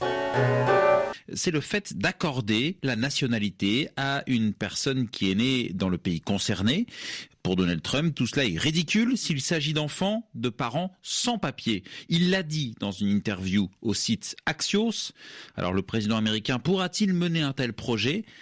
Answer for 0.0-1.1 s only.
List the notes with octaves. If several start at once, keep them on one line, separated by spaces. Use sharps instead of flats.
A3 C#4 F#4
B2 G#3 C#4
F#3 A3 D4 G4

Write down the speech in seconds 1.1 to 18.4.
c'est le fait d'accorder la nationalité à une personne qui est née dans le pays concerné. Pour Donald Trump, tout cela est ridicule s'il s'agit d'enfants de parents sans papier. Il l'a dit dans une interview au site Axios. Alors le président américain pourra-t-il mener un tel projet?